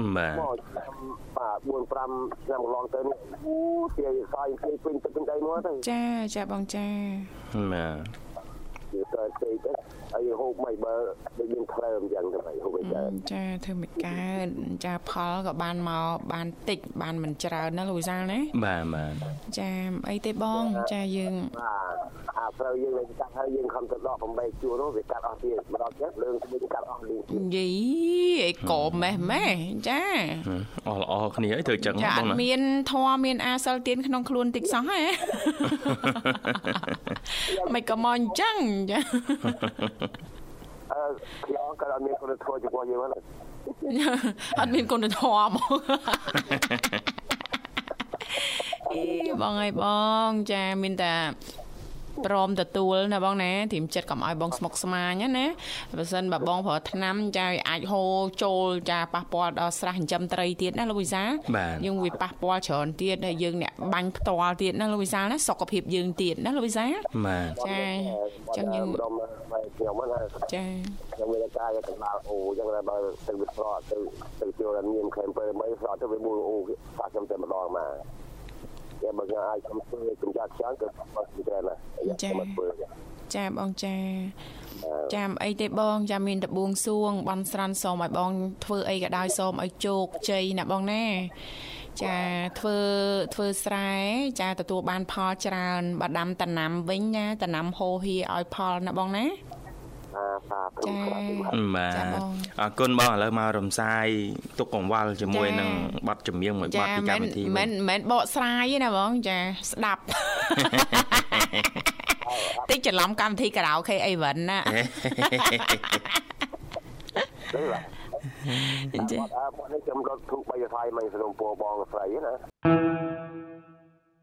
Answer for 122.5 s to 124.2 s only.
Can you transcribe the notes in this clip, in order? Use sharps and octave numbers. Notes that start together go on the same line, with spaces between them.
E3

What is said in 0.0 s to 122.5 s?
បាទមក បាទ4 5ឆ្នាំកន្លងទៅនេះអូ ទាយសាយពេញពេញទឹកពេញដីមកទៅចាចាបងចាបាទវាទៅពេកទៅហើយហូបមិនបើដូចយើងក្លើមយ៉ាងទៅហូបមិនដែរចាធ្វើមិនកើតចាផលក៏បានមកបានតិចបានមិនច្រើនណាលោកវិសាលណាបាទបាទចាអីទេបងចាយើងបាទអាស្រូវយើងទៅកាត់ហើយយើងខំទៅដកបំបីជួរនោះវាកាត់អស់ទៀតម្ដងទៀតលើងស្បិចកាត់អស់លីងទៀតយីអីកម៉េះម៉េះចាអស់ល្អគ្នាអីធ្វើអញ្ចឹងចាបងអត់ណាមានធម៌មានអាសិលទៀនក្នុងខ្លួនតិចសោះហ៎មិនក៏មកអញ្ចឹងចាអឺខ្ញុំក៏អត់មានคนធ្វើចំពោះយើងហ្នឹងអត់មានគុណធម៌ហ្មងអីបងអើយបងចាមានតែព្រមទទួលណាបងណាធៀមចិត្តកុំឲ្យបងស្មុកស្មាញណាបើសិនបើបងប្រើថ្នាំចាវាអាចហូរចូលចាប៉ះពាល់ដល់ស្រះចិញ្ចឹមត្រីទៀតណាលោកវិសាលបាទយើងវាប៉ះពាល់ច្រើនទៀតហើយយើងអ្នកបាញ់ផ្ទាល់ទៀតណាលោកវិសាលណាសុខភាពយើងទៀតណាលោកវិសាលបាទចាអញ្ចឹងយើងម្ដងមកខ្ញុំហ្នឹងចាខ្ញុំមានការយកកណ្ដាលអូអញ្ចឹងតែបើទៅវាស្រកទៅទៅចូលមានខេមពើមិនស្រកទៅវាមូលអូសាខ្ញុំតែម្ដងមកតែបើខ្ញុំអាចខ្ញុំធ្វើកម្ចាត់ខ្យល់ក៏អត់ពីដែរណាខ្ញុំមកធ្វើចាបងចាចាំអីទេបងចាមានតបួងសួងបន់ស្រាន់សូមឲ្យបងធ្វើអីក៏ដោយសូមឲ្យជោគជ័យណាបងណាចាធ្វើធ្វើស្រែចាទទួលបានផលច្រើនបើដាំដំណាំវិញណាដំណាំហូរហៀឲ្យផលណាបងណាអាសាព្រមក្រាបបាទចាបងអរគុណបងឥឡូវមករំសាយទុកកង្វល់ជាមួយចានឹងប័ណ្ណចម្រៀងមួយប័ចាណ្ណពីកម្មវិធីមិនវិញមិនមិនបកស្រាយទេណាបងចាស្ដាប់តិចច្រឡំកម្មវិធីខារ៉ាអូខេអីវិញណាទៅបាទអត់អត់នេះខ្ញុំក៏ធូបបីថ្លៃមិនសនុំពោបងស្រីណា